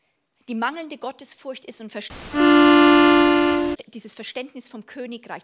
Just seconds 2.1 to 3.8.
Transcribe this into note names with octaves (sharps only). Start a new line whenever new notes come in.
D4 F4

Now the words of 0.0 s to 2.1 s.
die mangelnde Gottesfurcht ist und